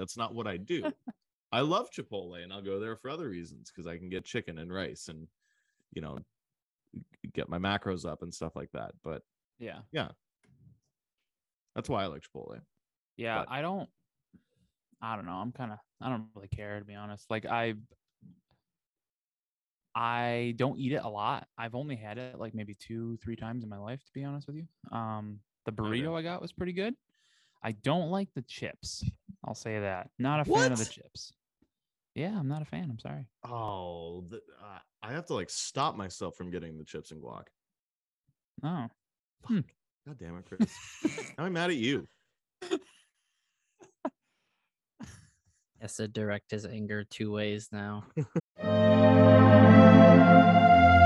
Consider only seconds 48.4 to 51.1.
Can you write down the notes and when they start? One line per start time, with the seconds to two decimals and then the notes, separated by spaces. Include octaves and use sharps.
48.61 G#2 F3 A3 C4 D#5
49.14 D#5
49.67 E5
50.21 F5
50.75 F2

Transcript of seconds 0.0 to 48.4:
That's not what I do. I love Chipotle, and I'll go there for other reasons because I can get chicken and rice, and you know, get my macros up and stuff like that. But yeah, yeah. that's why I like Chipotle. Yeah, But- I don't. I don't know. I'm kind of. I don't really care to be honest. Like I. I don't eat it a lot. I've only had it like maybe two, three times in my life, to be honest with you. Um, the burrito I got was pretty good. I don't like the chips. I'll say that. Not a fan of the chips. Yeah, I'm not a fan. I'm sorry. Oh, the, uh, I have to like stop myself from getting the chips and guac. Oh, God damn it, Chris! now I'm mad at you. Has to direct his anger two ways now.